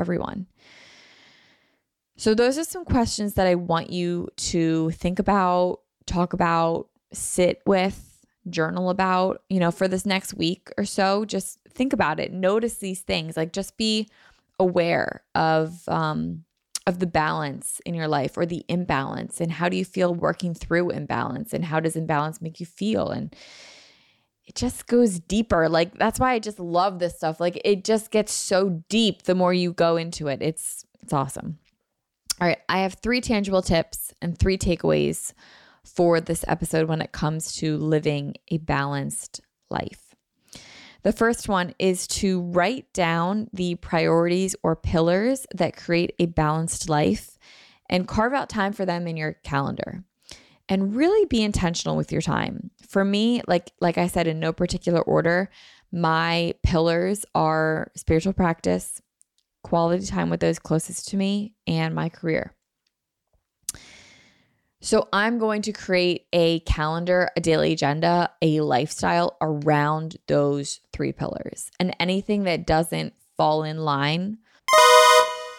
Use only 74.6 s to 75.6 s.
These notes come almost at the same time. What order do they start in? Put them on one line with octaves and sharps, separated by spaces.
C6 D#5 B4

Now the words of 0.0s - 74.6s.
everyone. So, those are some questions that I want you to think about, talk about, sit with, journal about, you know, for this next week or so. Just think about it. Notice these things. Like just be aware of um of the balance in your life or the imbalance and how do you feel working through imbalance and how does imbalance make you feel and it just goes deeper. Like that's why i just love this stuff. Like it just gets so deep the more you go into it. It's it's awesome. All right i have three tangible tips and three takeaways for this episode when it comes to living a balanced life. The first one is to write down the priorities or pillars that create a balanced life and carve out time for them in your calendar. And really be intentional with your time. For me, like like I said in no particular order, my pillars are spiritual practice, quality time with those closest to me, and my career. So I'm going to create a calendar, a daily agenda, a lifestyle around those three pillars. And anything that doesn't fall in line